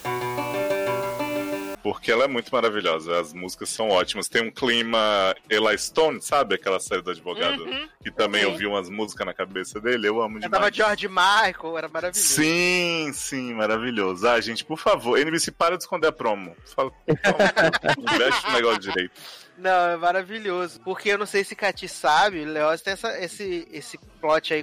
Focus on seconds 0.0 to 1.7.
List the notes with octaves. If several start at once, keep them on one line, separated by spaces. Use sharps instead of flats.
B2 F#4
B2
D4
G3
G3
B2
B2
D4
G3
G3